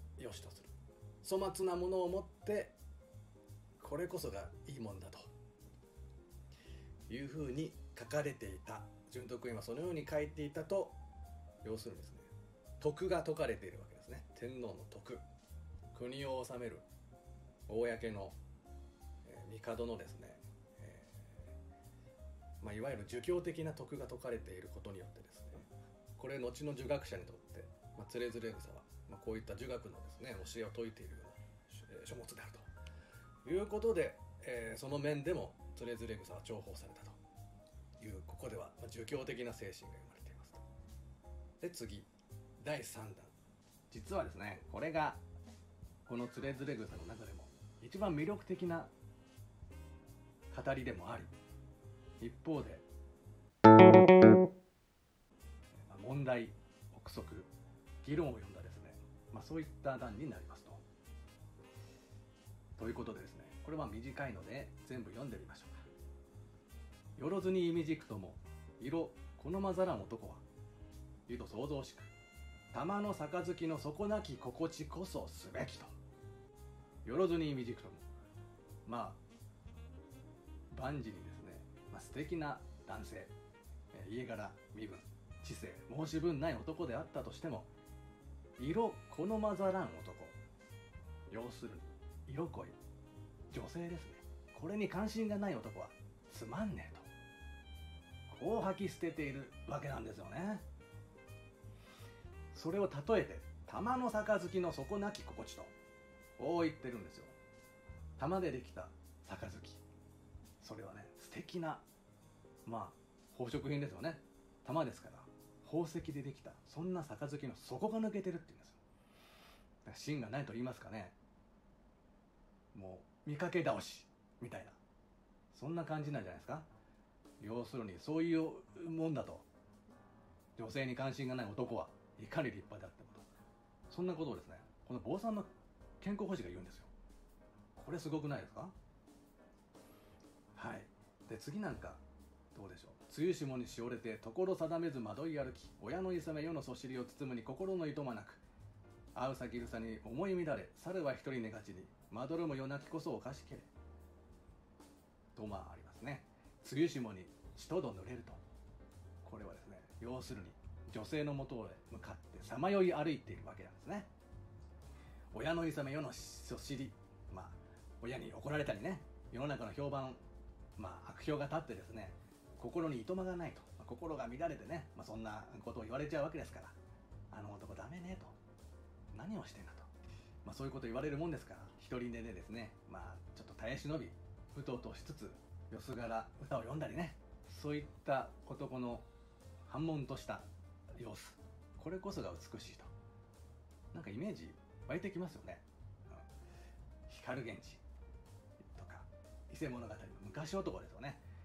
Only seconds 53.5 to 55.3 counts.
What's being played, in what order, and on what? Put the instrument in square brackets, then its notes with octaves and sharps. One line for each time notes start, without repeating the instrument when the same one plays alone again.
[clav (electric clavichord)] A2 A4
F#3
F#3
F#3
A2